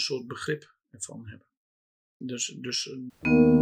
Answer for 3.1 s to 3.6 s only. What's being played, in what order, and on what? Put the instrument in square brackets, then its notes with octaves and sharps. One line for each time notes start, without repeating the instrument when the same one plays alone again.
[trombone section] D#2 D#3 A#3 [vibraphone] B3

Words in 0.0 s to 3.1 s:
soort begrip ervan hebben. Dus, dus een,